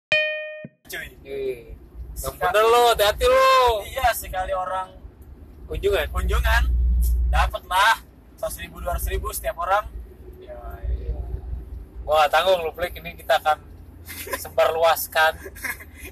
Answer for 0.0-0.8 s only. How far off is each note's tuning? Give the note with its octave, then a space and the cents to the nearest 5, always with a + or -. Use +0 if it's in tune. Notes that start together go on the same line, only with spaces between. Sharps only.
D#5 -25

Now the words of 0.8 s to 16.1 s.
cuy. Yang bener lo hati-hati lo. Iya sekali orang kunjungan? kunjungan dapat lah. seratus ribu dua ribu setiap orang. Ya, gua gak tanggung lu Flik ini kita akan disebarluaskan